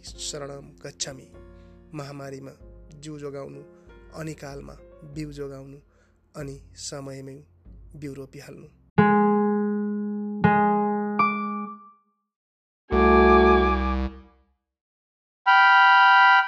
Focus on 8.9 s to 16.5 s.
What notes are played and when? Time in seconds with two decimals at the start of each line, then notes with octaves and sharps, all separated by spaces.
8.98 G#3
10.44 G#3
11.19 D6
12.92 C2 A3 F#4 G#5 D6
15.47 G5 B5 F6